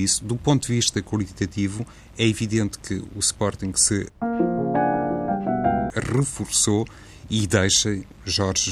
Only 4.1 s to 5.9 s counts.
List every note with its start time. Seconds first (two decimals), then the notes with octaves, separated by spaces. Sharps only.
4.22 A#3
4.39 F3
4.57 C#3
4.74 D4 F#5 G#5
4.93 A#3
5.10 F3
5.28 G3 F5 G5
5.46 B2 E5 F#5
5.64 C#2 F5 G5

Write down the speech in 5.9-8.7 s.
reforçou e deixa Jorge